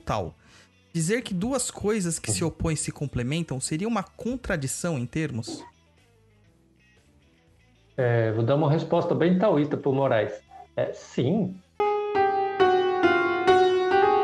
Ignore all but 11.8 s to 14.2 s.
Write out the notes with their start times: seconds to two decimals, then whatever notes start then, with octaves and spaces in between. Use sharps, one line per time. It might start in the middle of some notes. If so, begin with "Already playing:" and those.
Already playing: G#4
12.15 G4
12.60 F#4
13.03 F4
13.47 F#4
13.91 G4
14.02 G#4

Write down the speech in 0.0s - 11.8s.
tal. Dizer que duas coisas que se opõem se complementam seria uma contradição em termos? É, vou dar uma resposta bem taoísta para o Moraes. É, sim,